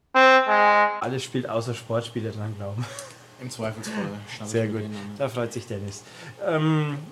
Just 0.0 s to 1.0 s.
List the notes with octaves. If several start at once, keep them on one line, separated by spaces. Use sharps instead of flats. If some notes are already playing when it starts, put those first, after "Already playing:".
C4
G#3